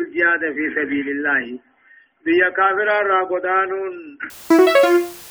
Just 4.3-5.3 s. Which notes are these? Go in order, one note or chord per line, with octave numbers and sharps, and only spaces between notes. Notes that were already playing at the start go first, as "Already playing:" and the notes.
E4
F#4
E5
C#5
F4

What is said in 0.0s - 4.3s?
الجهاد في سبيل الله. بيا كافر را قدانون